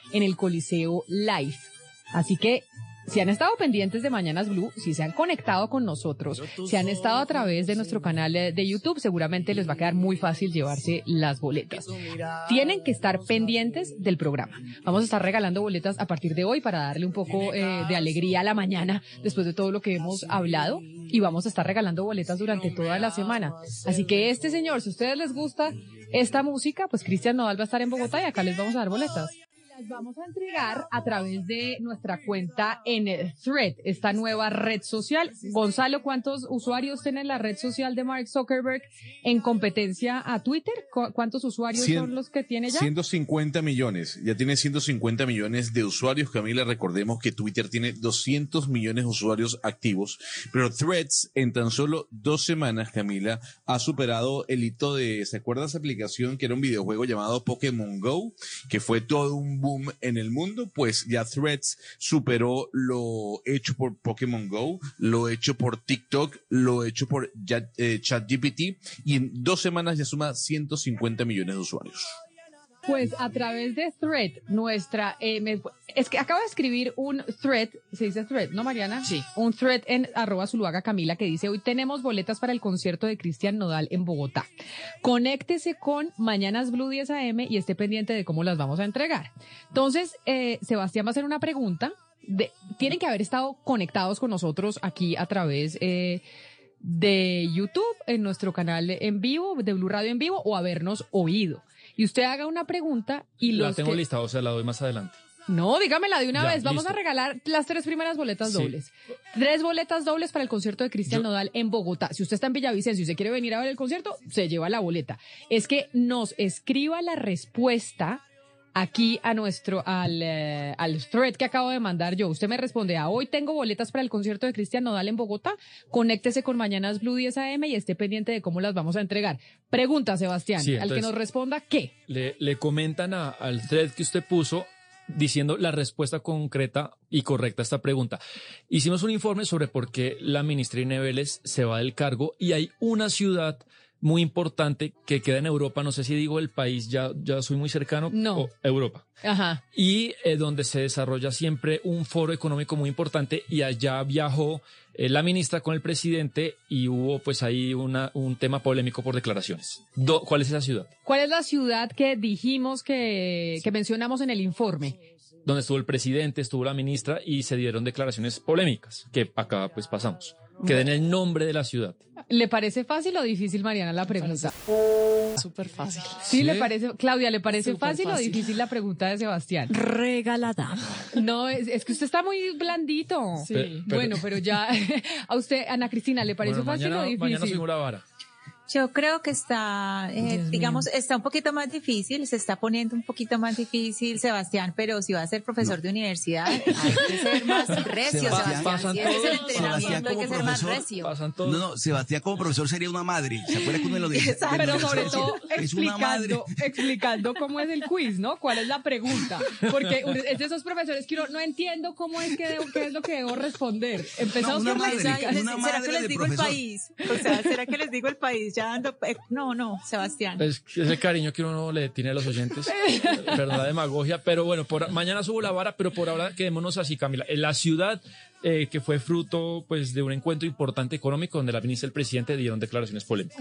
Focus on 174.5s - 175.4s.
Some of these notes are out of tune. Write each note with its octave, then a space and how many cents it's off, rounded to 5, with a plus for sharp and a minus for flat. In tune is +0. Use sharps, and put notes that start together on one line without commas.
A3 -15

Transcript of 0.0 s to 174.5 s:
en el Coliseo Live. Así que si han estado pendientes de Mañanas Blue, si se han conectado con nosotros, si han estado a través de nuestro canal de YouTube, seguramente les va a quedar muy fácil llevarse las boletas. Tienen que estar pendientes del programa. Vamos a estar regalando boletas a partir de hoy para darle un poco eh, de alegría a la mañana después de todo lo que hemos hablado y vamos a estar regalando boletas durante toda la semana. Así que este señor, si a ustedes les gusta esta música, pues Cristian Nodal va a estar en Bogotá y acá les vamos a dar boletas las vamos a entregar a través de nuestra cuenta en Thread, esta nueva red social. Gonzalo, ¿cuántos usuarios tiene la red social de Mark Zuckerberg en competencia a Twitter? ¿Cuántos usuarios son los que tiene ya? 150 millones. Ya tiene 150 millones de usuarios. Camila, recordemos que Twitter tiene 200 millones de usuarios activos, pero Threads en tan solo dos semanas, Camila, ha superado el hito de, ¿se acuerda esa aplicación que era un videojuego llamado Pokémon Go? Que fue todo un en el mundo, pues ya Threads superó lo hecho por Pokémon Go, lo hecho por TikTok, lo hecho por eh, ChatGPT y en dos semanas ya suma 150 millones de usuarios. Pues a través de Thread, nuestra... Eh, es que acabo de escribir un thread, se dice thread, ¿no, Mariana? Sí. Un thread en arroba Zuluaga Camila que dice, hoy tenemos boletas para el concierto de Cristian Nodal en Bogotá. Conéctese con Mañanas Blue 10 AM y esté pendiente de cómo las vamos a entregar. Entonces, eh, Sebastián va a hacer una pregunta. De, tienen que haber estado conectados con nosotros aquí a través... Eh, de YouTube, en nuestro canal en vivo, de Blue Radio en vivo, o habernos oído y usted haga una pregunta y los La tengo lista, o sea, la doy más adelante. No, dígamela de una vez. Vamos a regalar las tres primeras boletas dobles. Tres boletas dobles para el concierto de Cristian Nodal en Bogotá. Si usted está en Villavicencio y se quiere venir a ver el concierto, se lleva la boleta. Es que nos escriba la respuesta aquí a nuestro, al, eh, al thread que acabo de mandar yo. Usted me responde a hoy tengo boletas para el concierto de Cristian Nodal en Bogotá. Conéctese con Mañanas Blue 10 AM y esté pendiente de cómo las vamos a entregar. Pregunta, Sebastián, al que nos responda, ¿qué? Le, le comentan al thread que usted puso diciendo la respuesta concreta y correcta a esta pregunta. Hicimos un informe sobre por qué la ministra Ineveles se va del cargo y hay una ciudad muy importante que queda en Europa, no sé si digo el país, ya, ya soy muy cercano, no. Europa. Ajá. Y eh, donde se desarrolla siempre un foro económico muy importante y allá viajó eh, la ministra con el presidente y hubo pues ahí una, un tema polémico por declaraciones. ¿Cuál es esa ciudad? ¿Cuál es la ciudad que dijimos que, que mencionamos en el informe? Donde estuvo el presidente, estuvo la ministra y se dieron declaraciones polémicas que acá pues pasamos que den el nombre de la ciudad. ¿Le parece fácil o difícil, Mariana, la pregunta?